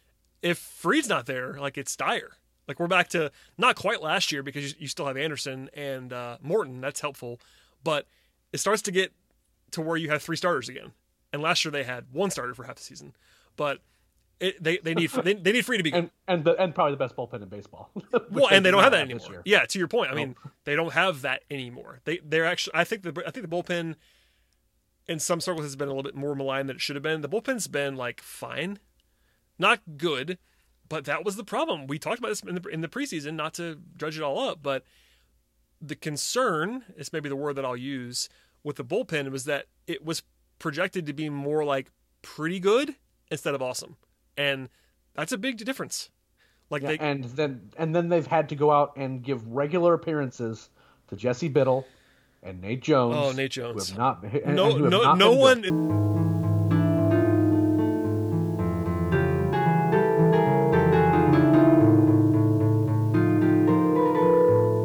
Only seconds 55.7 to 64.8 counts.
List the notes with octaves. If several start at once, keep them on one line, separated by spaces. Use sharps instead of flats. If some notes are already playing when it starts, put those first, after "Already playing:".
Already playing: E3 A3 D#4
G#2
E3
G#2
E3 D4 E4
G#2
D#4 F4
G#2
A3
A3
G#2
E3
F2
F2
C#3 F4 G4
G3
F#4 G#4
E3
G3 G4 A4
E3
G#4 A#4
C#3
F2 G4 A4
F#4 G#4
C#3
D#4 F4
C#3
D4 E4
A#3 D#4 F4
A2
A2
A2
A2
A2
F3 D#4 F4
F3 F4 G4
F3 A#4 C5
F3 B4
A#4
A4 B4
F3
A2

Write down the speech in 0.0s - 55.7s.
If Fried's not there, like it's dire. Like we're back to not quite last year because you, you still have Anderson and uh, Morton. That's helpful, but it starts to get to where you have three starters again. And last year they had one starter for half the season, but it, they they need they, they need Fried to be and and, the, and probably the best bullpen in baseball. well, and they don't have that anymore. Yeah, to your point, I mean, they don't have that anymore. They they're actually I think the I think the bullpen in some circles has been a little bit more maligned than it should have been. The bullpen's been like fine, not good, but that was the problem. We talked about this in the in the preseason, not to dredge it all up, but the concern is maybe the word that I'll use with the bullpen was that it was projected to be more like pretty good instead of awesome, and that's a big difference. Like yeah, they, and then and then they've had to go out and give regular appearances to Jesse Biddle and Nate Jones. Oh, Nate Jones. Who have not, and, no, and no, not no one good.